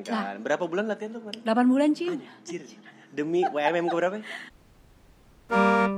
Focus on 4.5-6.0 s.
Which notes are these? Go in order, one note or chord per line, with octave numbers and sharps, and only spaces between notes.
G3 A#3 A#4